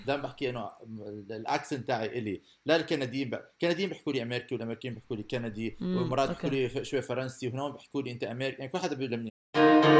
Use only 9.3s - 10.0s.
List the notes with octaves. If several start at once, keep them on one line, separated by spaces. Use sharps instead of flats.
D3 F3 A#3 D#4
D3 F3 A#3 D#4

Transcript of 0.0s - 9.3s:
دائما بحكي إنه ال accent تاعي إلي لا الكنديين ب... الكنديين بيحكوا لي أمريكي والأمريكيين بيحكوا لي كندي ومرات. بيحكوا لي شوي فرنسي وهنون بيحكوا لي أنت أمريكي يعني كل حدا بيلمني